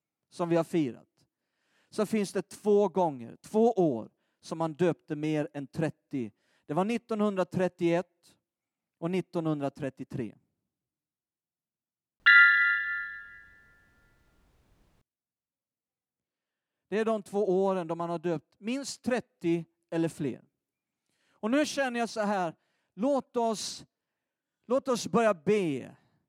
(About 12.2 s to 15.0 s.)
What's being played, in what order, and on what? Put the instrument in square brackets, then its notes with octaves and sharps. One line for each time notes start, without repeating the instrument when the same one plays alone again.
[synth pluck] F6 G#6 A6 B6